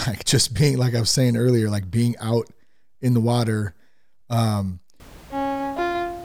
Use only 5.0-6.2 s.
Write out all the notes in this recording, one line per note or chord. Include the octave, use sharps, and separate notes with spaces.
C#4
F4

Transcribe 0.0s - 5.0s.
like just being, like I was saying earlier, like being out in the water. Um,